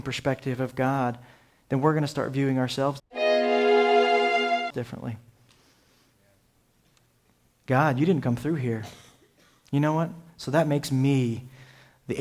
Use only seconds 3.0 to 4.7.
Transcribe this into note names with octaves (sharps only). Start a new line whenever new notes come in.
B3 F4 G#4 D#5
F5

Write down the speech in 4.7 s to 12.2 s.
differently. God, you didn't come through here. You know what? So that makes me the